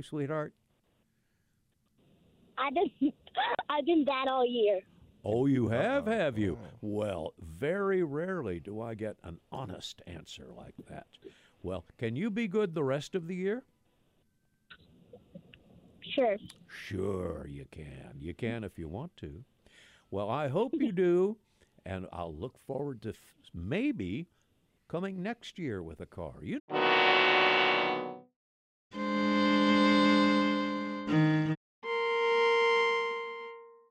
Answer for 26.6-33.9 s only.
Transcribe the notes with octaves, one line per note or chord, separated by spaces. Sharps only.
A#2 D3 D#3 F#3 B3 F#4
G#3 D4 C5
D#3
A#4 C6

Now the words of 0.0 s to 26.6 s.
sweetheart? I've been, I've been bad all year. Oh, you have, have you? Well, very rarely do I get an honest answer like that. Well, can you be good the rest of the year? Sure. Sure, you can. You can if you want to. Well, I hope you do, and I'll look forward to f- maybe coming next year with a car. You